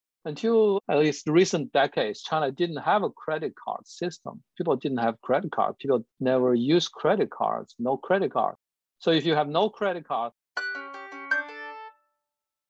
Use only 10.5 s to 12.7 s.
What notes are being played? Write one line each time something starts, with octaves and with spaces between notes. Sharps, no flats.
G4 F#6
C#4
G4
C#4
D4 G6
A4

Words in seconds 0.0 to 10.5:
until at least recent decades, China didn't have a credit card system. People didn't have credit cards. People never used credit cards, no credit card. So if you have no credit card,